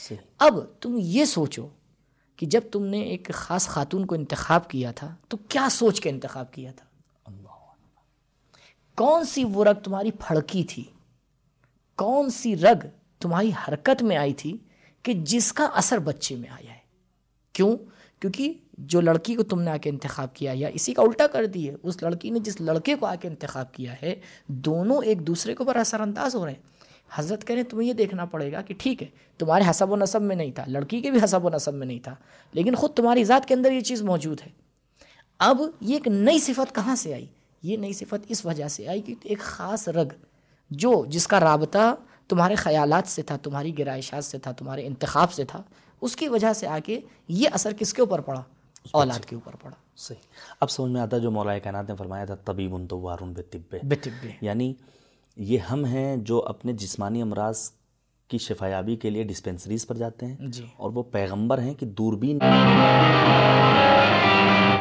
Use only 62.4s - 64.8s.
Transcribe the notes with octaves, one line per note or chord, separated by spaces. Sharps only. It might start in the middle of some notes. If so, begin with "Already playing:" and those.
Already playing: C3 G3
C4
A#3
C3 D#3 G#3 C4
D#4
G4
C3 D#3 G#3 F4
D#4
C4
C4
G#2 G3 C#4
F4
F4
G#2 G3 G4
G4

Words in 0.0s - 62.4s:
اب تم یہ سوچو کہ جب تم نے ایک خاص خاتون کو انتخاب کیا تھا تو کیا سوچ کے انتخاب کیا تھا؟ کون سی وہ رگ تمہاری پھڑکی تھی؟ کون سی رگ تمہاری حرکت میں آئی تھی کہ جس کا اثر بچے میں آیا ہے۔ کیوں؟ کیونکہ جو لڑکی کو تم نے آ کے انتخاب کیا یا اسی کا الٹا کر دی ہے اس لڑکی نے جس لڑکے کو آ کے انتخاب کیا ہے، دونوں ایک دوسرے کے اوپر اثر انداز ہو رہے ہیں۔ حضرت کہہ رہے ہیں، تمہیں یہ دیکھنا پڑے گا کہ ٹھیک ہے، تمہارے حسب و نصب میں نہیں تھا، لڑکی کے بھی حسب و نصب میں نہیں تھا، لیکن خود تمہاری ذات کے اندر یہ چیز موجود ہے۔ اب یہ ایک نئی صفت کہاں سے آئی؟ یہ نئی صفت اس وجہ سے آئی کہ ایک خاص رگ جو جس کا رابطہ تمہارے خیالات سے تھا تمہاری گرائشات سے تھا تمہارے انتخاب سے تھا اس کی وجہ سے آ کے یہ اثر کس کے اوپر پڑا؟ اولاد کے اوپر پڑا۔ صحیح۔ اب سمجھ میں آتا ہے جو مولا کائنات نے فرمایا تھا طبیب ان تو وارون بے طب بے طبے یعنی یہ ہم ہیں جو اپنے جسمانی امراض کی شفایابی کے لیے ڈسپنسریز پر جاتے ہیں۔ جی۔ اور وہ پیغمبر ہیں کہ دوربین